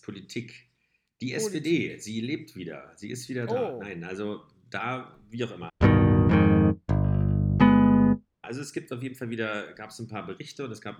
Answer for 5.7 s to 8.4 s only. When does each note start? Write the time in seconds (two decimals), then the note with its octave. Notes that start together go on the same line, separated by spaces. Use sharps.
5.81 D1 G2 B2 D#3
6.29 F2 G#2 D#3
6.89 G1
7.60 G1 G#3 B3